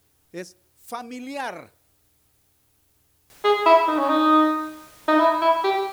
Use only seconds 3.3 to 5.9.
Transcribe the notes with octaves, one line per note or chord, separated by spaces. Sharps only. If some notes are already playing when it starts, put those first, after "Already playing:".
G#4
E4
D#4
C#4
D#4
D#4
E4
E4
G4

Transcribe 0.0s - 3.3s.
es familiar.